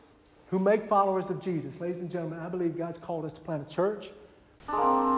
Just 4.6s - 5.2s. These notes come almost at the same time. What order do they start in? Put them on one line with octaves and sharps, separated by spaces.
D4 G#3 A#3 C4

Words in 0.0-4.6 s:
who make followers of Jesus. Ladies and gentlemen, I believe God's called us to plant a church